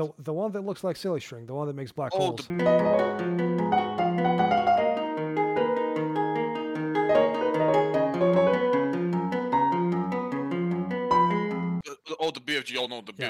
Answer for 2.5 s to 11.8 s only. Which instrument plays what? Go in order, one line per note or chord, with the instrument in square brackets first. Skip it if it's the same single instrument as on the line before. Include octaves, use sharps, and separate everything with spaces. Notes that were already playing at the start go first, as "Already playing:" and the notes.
Already playing: [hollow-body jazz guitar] F3
B3
[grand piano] D#5
[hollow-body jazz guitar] G#2
[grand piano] D#5
C#5
[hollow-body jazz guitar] F#4
F3
B3
G#2
[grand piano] F#5
[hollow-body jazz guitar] F#4
[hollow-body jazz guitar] F3 [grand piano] F5
[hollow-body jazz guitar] B3
[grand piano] F#5
[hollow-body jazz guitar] G#2 [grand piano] F#5
[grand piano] F5
[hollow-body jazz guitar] F#4
[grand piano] F5
[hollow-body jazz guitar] A#3 [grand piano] D#5
[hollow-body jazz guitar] D#4
D#3
G#4
[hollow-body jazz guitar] A#3 [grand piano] B4
[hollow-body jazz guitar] D#4
D#3
G#4
A#3
D#4
D#3
G#4
[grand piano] D#5
[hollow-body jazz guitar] A#3 [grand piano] C#5
[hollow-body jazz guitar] D#4
[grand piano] B4
[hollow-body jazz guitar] D#3
[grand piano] D#5
C#5
[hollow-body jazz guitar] G#4
[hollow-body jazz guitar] C#3 [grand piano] D#5
[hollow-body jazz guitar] F3
[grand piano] C#5
[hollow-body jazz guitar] F#2 [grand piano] C#5
[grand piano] B4
[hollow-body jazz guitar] B3
C#3
F3
F#2
B3
[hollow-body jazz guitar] C#3 [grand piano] A#5
[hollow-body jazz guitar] F3
F#2
B3
C#3
F3
F#2
B3
[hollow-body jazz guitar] F3 [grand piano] B5
[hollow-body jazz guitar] G#3
F2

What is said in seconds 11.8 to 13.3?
the, oh, the BFG. Oh no, the Yeah.